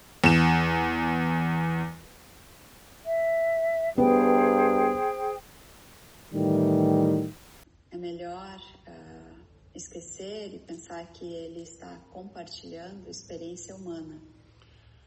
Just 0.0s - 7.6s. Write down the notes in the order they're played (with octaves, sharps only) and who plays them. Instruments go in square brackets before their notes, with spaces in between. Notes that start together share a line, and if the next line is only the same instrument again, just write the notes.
[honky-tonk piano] E2 E7
[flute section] E5
[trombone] G2 [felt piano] B3 [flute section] G#4 C5 G5
[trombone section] A2 D#3 E3 G3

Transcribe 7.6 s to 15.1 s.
é melhor uh, esquecer e pensar que ele está compartilhando experiência humana.